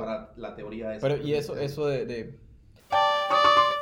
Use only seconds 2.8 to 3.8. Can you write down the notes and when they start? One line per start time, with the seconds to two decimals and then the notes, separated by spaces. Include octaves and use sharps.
2.92 D5 G5 A5
3.30 D5 C#6 D#6
3.44 C#6 D#6
3.57 C6 D6